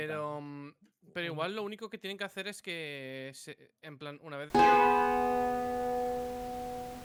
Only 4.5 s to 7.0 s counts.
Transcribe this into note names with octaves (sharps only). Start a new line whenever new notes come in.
B3 G#4 C5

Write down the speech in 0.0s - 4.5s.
Pero, mm, pero igual lo único que tienen que hacer es que, se- en plan, una vez